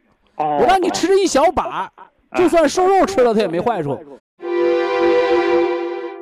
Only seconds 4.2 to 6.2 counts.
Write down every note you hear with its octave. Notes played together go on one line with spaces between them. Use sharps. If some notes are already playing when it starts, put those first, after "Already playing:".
F4 G4 B4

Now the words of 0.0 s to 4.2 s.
哦。我让你吃一小把，就算瘦肉吃了它也没坏处，